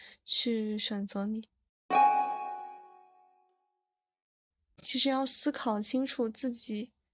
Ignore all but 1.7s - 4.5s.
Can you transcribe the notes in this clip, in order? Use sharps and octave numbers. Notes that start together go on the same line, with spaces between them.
F#4 G5 G#5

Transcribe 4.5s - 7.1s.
其实要思考清楚自己